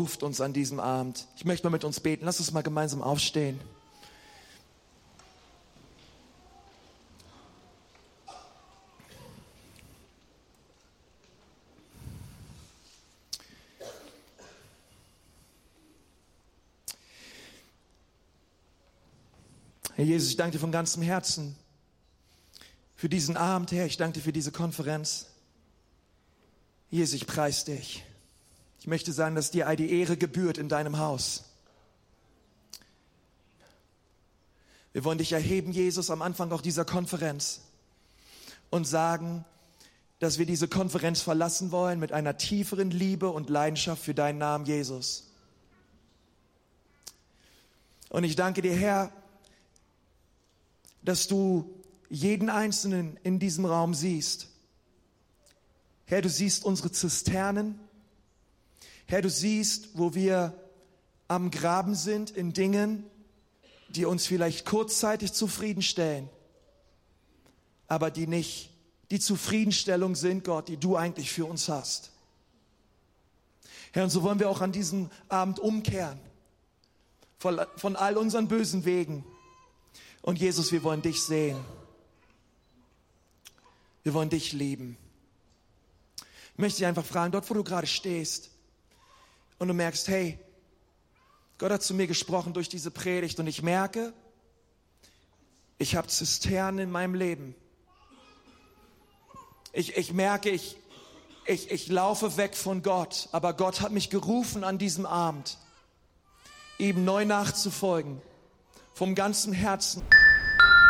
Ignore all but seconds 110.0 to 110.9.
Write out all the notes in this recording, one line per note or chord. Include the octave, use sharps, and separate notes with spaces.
A6
F6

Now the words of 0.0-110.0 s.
ruft uns an diesem Abend. Ich möchte mal mit uns beten. Lass uns mal gemeinsam aufstehen. Herr Jesus, ich danke dir von ganzem Herzen für diesen Abend, Herr. Ich danke dir für diese Konferenz. Jesus, ich preis dich. Ich möchte sagen, dass dir all die Ehre gebührt in deinem Haus. Wir wollen dich erheben, Jesus, am Anfang auch dieser Konferenz und sagen, dass wir diese Konferenz verlassen wollen mit einer tieferen Liebe und Leidenschaft für deinen Namen, Jesus. Und ich danke dir, Herr, dass du jeden Einzelnen in diesem Raum siehst. Herr, du siehst unsere Zisternen. Herr, du siehst, wo wir am Graben sind in Dingen, die uns vielleicht kurzzeitig zufriedenstellen, aber die nicht die Zufriedenstellung sind, Gott, die du eigentlich für uns hast. Herr, und so wollen wir auch an diesem Abend umkehren von, all unseren bösen Wegen und Jesus, wir wollen dich sehen. Wir wollen dich lieben. Ich möchte dich einfach fragen, dort wo du gerade stehst und du merkst, hey, Gott hat zu mir gesprochen durch diese Predigt und ich merke, ich habe Zisternen in meinem Leben. Ich, ich merke, ich, ich, ich laufe weg von Gott, aber Gott hat mich gerufen an diesem Abend ihm neu nachzufolgen, vom ganzen Herzen